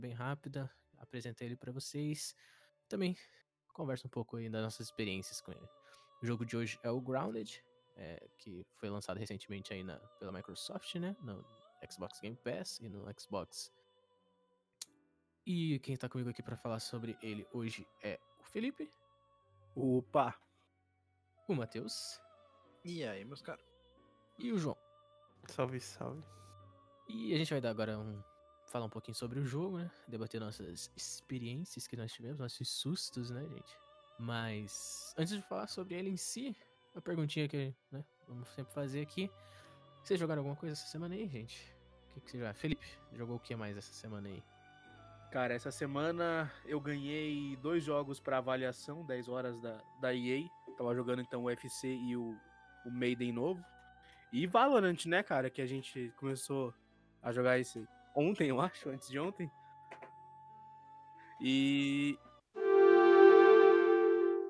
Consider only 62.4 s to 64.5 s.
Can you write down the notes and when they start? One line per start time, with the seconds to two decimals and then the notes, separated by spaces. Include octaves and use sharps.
62.58 F4 G4 A4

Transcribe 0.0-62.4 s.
bem rápida, apresentar ele para vocês. Também conversa um pouco aí das nossas experiências com ele. O jogo de hoje é o Grounded, é, que foi lançado recentemente aí na, pela Microsoft, né? No Xbox Game Pass e no Xbox. E quem tá comigo aqui para falar sobre ele hoje é o Felipe, Opa! o Matheus E aí, meus caras? e o João. Salve, salve. E a gente vai dar agora um. Falar um pouquinho sobre o jogo, né? Debater nossas experiências que nós tivemos, nossos sustos, né, gente? Mas antes de falar sobre ele em si, a perguntinha que né, vamos sempre fazer aqui. Vocês jogaram alguma coisa essa semana aí, gente? O que, que você já. Felipe, jogou o que mais essa semana aí? Cara, essa semana eu ganhei dois jogos pra avaliação, 10 horas da, da EA. Tava jogando então o UFC e o, o Maiden novo. E Valorant, né, cara? Que a gente começou a jogar esse ontem, eu acho, antes de ontem. E.